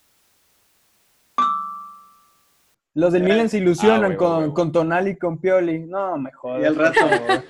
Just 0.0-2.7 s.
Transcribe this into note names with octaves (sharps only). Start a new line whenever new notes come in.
D6 E6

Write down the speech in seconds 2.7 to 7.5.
Los del Milan se ilusionan Ah, con, huevo. con Tonali y con Pioli. No, me jodas. Y al rato,